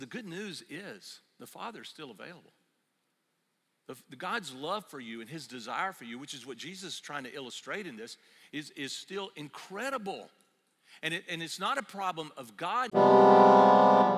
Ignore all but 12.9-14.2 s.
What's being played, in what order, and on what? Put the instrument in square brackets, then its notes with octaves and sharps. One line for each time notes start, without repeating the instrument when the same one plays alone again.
[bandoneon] C3 F3 G3 G#3 B3